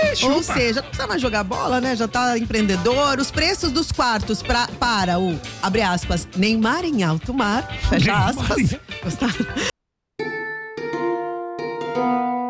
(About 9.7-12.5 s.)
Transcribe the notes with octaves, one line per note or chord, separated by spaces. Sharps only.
A4
A#4
F4
A#4
F5
B3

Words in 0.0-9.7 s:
Ou seja, não precisa mais jogar bola, né? Já tá Os preços dos quartos pra, para o, abre aspas, Neymar em alto mar, fecha aspas, gostaram?